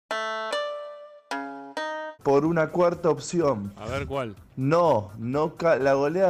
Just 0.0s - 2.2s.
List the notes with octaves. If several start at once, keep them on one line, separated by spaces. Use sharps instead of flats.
A3
D5
C#3
D#4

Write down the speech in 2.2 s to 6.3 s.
por una cuarta opción. A ver cuál. No, no la goleada